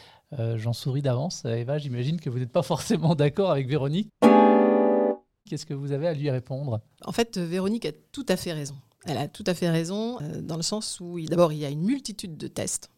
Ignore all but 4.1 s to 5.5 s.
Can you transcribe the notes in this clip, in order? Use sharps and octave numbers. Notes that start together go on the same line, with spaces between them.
A3 B3 C#4 D4 G4 G#4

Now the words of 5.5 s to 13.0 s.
Qu'est-ce que vous avez à lui répondre? En fait, Véronique a tout à fait raison. Elle a tout à fait raison euh, dans le sens où, d'abord, il y a une multitude de tests.